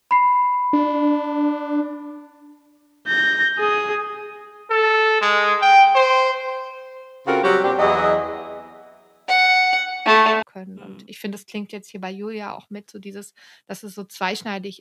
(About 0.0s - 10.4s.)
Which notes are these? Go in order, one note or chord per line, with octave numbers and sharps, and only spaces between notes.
B5 C7
D4
G6 A#6
G#4 D#6
A4
G#3
G5
C5
C#3 C4 F4 F#4 A4 A#4
F#3 G3 C4 F#4 G4
A#2 C4 D4 G4
E2 F#3 E4 G#4 D#5
F#5
A3